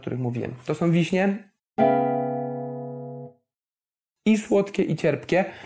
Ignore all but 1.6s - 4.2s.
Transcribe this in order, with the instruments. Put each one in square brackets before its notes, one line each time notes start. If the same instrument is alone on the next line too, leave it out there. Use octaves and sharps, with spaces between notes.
[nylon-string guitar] C#3 B3 E5 F5 G5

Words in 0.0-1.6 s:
których mówiłem. To są wiśnie